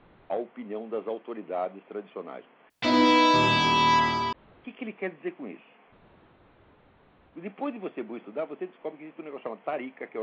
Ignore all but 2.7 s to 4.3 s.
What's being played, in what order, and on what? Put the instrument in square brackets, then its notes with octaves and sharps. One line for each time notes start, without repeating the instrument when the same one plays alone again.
[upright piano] B3 D#4 [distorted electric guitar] E4
[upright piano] D#1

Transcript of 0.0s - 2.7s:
a opinião das autoridades tradicionais.